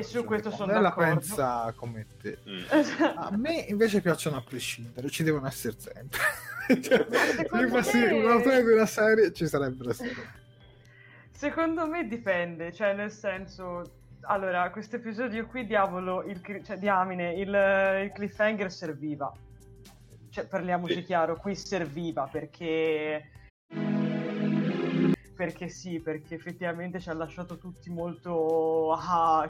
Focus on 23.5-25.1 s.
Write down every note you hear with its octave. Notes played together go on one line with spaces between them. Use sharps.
D#3 G#3 B3 E4
E3 G3 C4 F4 G#4